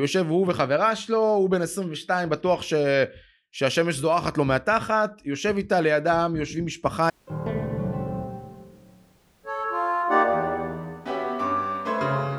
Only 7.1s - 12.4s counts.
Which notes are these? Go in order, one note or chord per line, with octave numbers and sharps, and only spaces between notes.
D#1 C5
C#2 A3
F#3 G4
C4
A4 C#5
F4
A#3 D#4 G4 D5 F#5
E2
B3 C#4 F#4 G4 E5
G2 C#4 D6
A3 B4 C5 E5 G#6
C#3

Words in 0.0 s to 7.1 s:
יושב הוא וחברה שלו הוא בן 22 בטוח ש, שהשמש זורחת לו מהתחת יושב איתה לידם יושבים משפחה